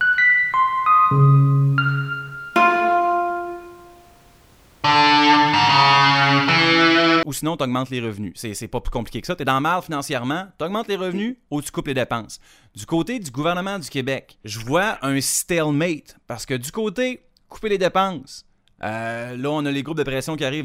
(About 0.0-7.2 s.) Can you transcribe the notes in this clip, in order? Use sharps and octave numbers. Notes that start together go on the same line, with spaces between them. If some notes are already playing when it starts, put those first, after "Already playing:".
F#6
B6
C6
D#6
C#3
F6
F4
D3
G#2
C#3
E3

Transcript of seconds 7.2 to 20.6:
Ou sinon, tu augmentes les revenus. C'est pas plus compliqué que ça. Tu dans mal financièrement, tu augmentes les revenus ou tu coupes les dépenses. Du côté du gouvernement du Québec, je vois un stalemate. Parce que du côté, couper les dépenses, euh, là, on a les groupes de pression qui arrivent.